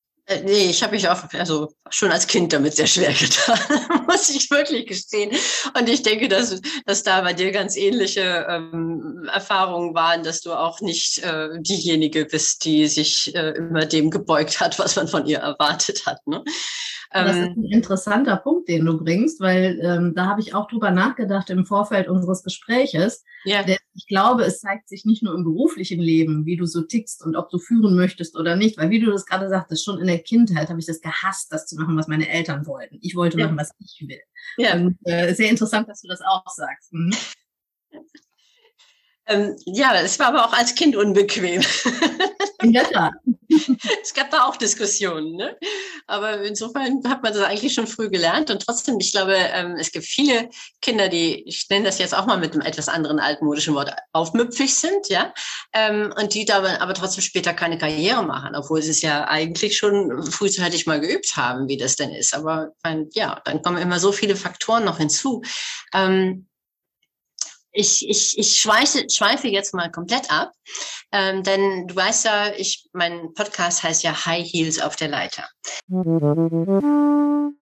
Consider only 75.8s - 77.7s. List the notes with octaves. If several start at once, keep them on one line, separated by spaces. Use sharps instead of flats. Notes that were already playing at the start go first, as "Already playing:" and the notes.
F#3
E3
D3
E3
E3
G3
D4